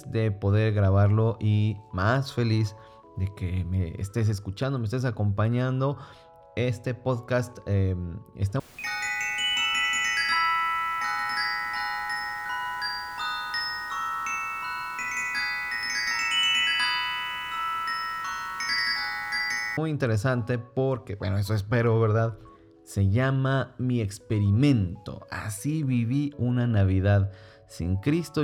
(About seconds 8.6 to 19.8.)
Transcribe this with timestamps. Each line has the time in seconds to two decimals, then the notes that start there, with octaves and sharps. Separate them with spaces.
8.79 D#7
8.84 G#5 D#6 F#6 A#6 C#7
9.02 B6 D#7
9.21 C#7 E7
9.38 D#7 F#7
9.56 A#5 E6 C#7 E7
9.75 B6 D#7
9.85 C#7
9.93 B6 D#7
10.04 A#6 C#7
10.17 G#6 B6
10.29 B5 E6 G#6 B6
11.01 G#5 D#6 F#6 A#6 C#7
11.19 A#6
11.29 A#6
11.37 G#6 B6
11.73 G#5 B5 D#6 F#6 A#6
12.10 A#6
12.46 B5 F#6
12.82 G#6
13.18 A#5 D#6 F#6
13.54 A#6
13.90 A#5 C#6 E6
14.26 C#7 E7
14.62 B5 F#6
14.99 B6 D#7
15.11 C#7
15.17 B6 D#7
15.35 G#5 D#6 F#6 G#6 B6
15.71 A#6
15.83 A#6
15.90 C#7
15.95 G#6 B6
16.07 E6 A#6 C#7
16.11 A#5
16.19 C#7 E7
16.31 D#7 F#7
16.43 C#7 E7
16.55 B6 D#7
16.67 G#6
16.80 B5 D#6 F#6 G#6
17.52 A#5 E6
17.87 A#6
18.24 A#5 C#6 F#6
18.60 A#6 C#7
18.69 G#6 B6
18.78 A#6
18.87 G#6
18.96 G#5 D#6 F#6 A#6
19.32 G#6 B6
19.50 A#6 C#7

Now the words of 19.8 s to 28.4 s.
muy interesante porque, bueno, eso espero, ¿verdad? Se llama Mi experimento. Así viví una Navidad sin Cristo